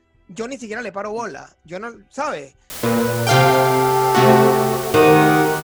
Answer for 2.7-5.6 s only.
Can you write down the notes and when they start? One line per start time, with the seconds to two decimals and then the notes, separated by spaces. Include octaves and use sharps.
2.83 A#2 B4
3.27 C3 G4 A4 F5 G5
4.15 C3 A3 F#4
4.94 D#3 G4 F#5